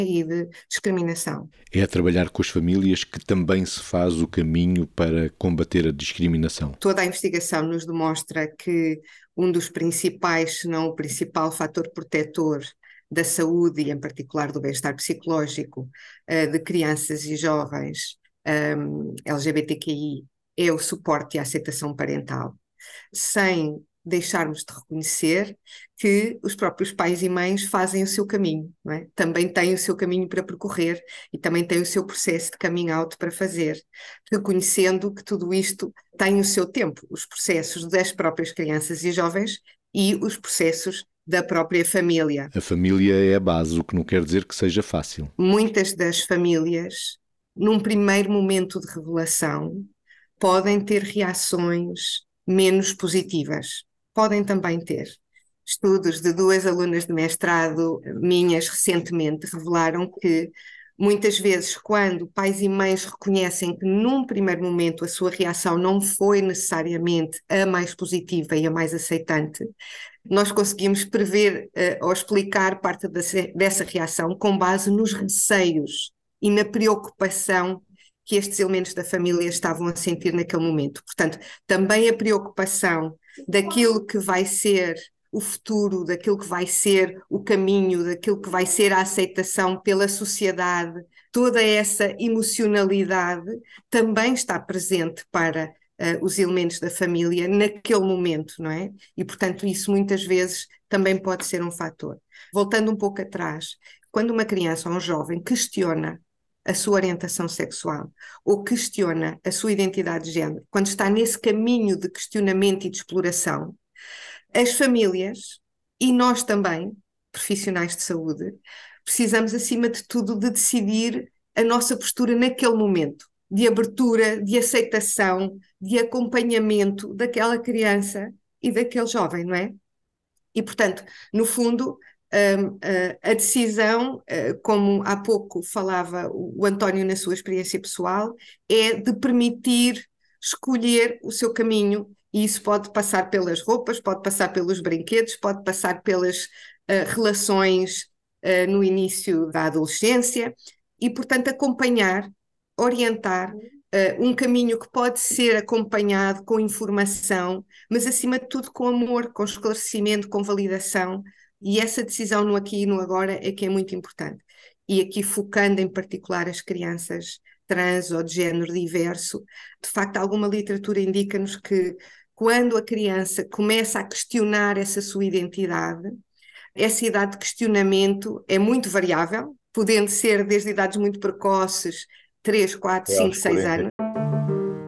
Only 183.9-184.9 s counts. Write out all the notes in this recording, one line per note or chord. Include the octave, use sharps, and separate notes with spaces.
A3
D3 A3
A3
D#3 G3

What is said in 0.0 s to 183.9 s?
E de discriminação. É a trabalhar com as famílias que também se faz o caminho para combater a discriminação. Toda a investigação nos demonstra que um dos principais, se não o principal fator protetor da saúde e em particular do bem-estar psicológico de crianças e jovens um, LGBTQI é o suporte e a aceitação parental, sem deixarmos de reconhecer que os próprios pais e mães fazem o seu caminho, é? também têm o seu caminho para percorrer e também têm o seu processo de coming out para fazer, reconhecendo que tudo isto tem o seu tempo, os processos das próprias crianças e jovens e os processos da própria família. A família é a base, o que não quer dizer que seja fácil. Muitas das famílias num primeiro momento de revelação, podem ter reações menos positivas. Podem também ter. Estudos de duas alunas de mestrado minhas recentemente revelaram que muitas vezes, quando pais e mães reconhecem que num primeiro momento a sua reação não foi necessariamente a mais positiva e a mais aceitante, nós conseguimos prever uh, ou explicar parte dessa, dessa reação com base nos receios e na preocupação que estes elementos da família estavam a sentir naquele momento. Portanto, também a preocupação daquilo que vai ser o futuro, daquilo que vai ser o caminho, daquilo que vai ser a aceitação pela sociedade, toda essa emocionalidade também está presente para uh, os elementos da família naquele momento, não é? E, portanto, isso muitas vezes também pode ser um fator. Voltando um pouco atrás, quando uma criança ou um jovem questiona a sua orientação sexual ou questiona a sua identidade de género, quando está nesse caminho de questionamento e de exploração, as famílias e nós também, profissionais de saúde, precisamos, acima de tudo, de decidir a nossa postura naquele momento. de abertura, de aceitação, de acompanhamento daquela criança e daquele jovem, não é? E, portanto, no fundo, a decisão, eh, como há pouco falava o António na sua experiência pessoal, é de permitir escolher o seu caminho, e isso pode passar pelas roupas, pode passar pelos brinquedos, pode passar pelas uh, relações uh, no início da adolescência, e, portanto, acompanhar, orientar uh, um caminho que pode ser acompanhado com informação, mas acima de tudo com amor, com esclarecimento, com validação, e essa decisão no aqui e no agora é que é muito importante. E aqui focando em particular as crianças trans ou de género diverso, de facto alguma literatura indica-nos que quando a criança começa a questionar essa sua identidade, essa idade de questionamento é muito variável, podendo ser desde idades muito precoces, 3, 4, 5, 6 anos.